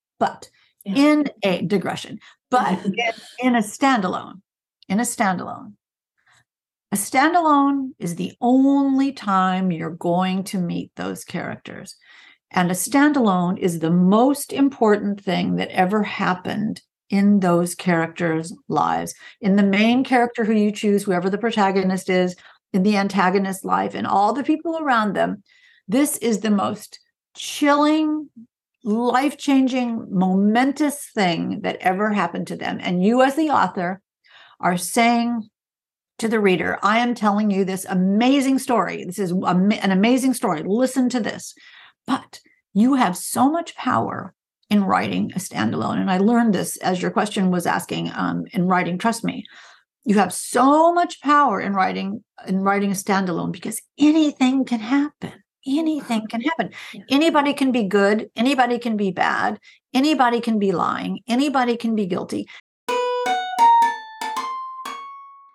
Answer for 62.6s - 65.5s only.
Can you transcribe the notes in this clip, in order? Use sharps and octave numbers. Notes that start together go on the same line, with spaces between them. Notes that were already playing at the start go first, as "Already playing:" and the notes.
B4
F#5
A#5
A5
A5
C6
C#6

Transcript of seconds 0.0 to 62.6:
but yeah. in a digression, but in, in a standalone, in a standalone, a standalone is the only time you're going to meet those characters. And a standalone is the most important thing that ever happened in those characters' lives. In the main character who you choose, whoever the protagonist is, in the antagonist's life, and all the people around them, this is the most chilling, life changing, momentous thing that ever happened to them. And you, as the author, are saying to the reader, I am telling you this amazing story. This is an amazing story. Listen to this. But you have so much power in writing a standalone. And I learned this as your question was asking um, in writing Trust Me. You have so much power in writing in writing a standalone because anything can happen anything can happen. Anybody can be good, anybody can be bad, anybody can be lying, anybody can be guilty.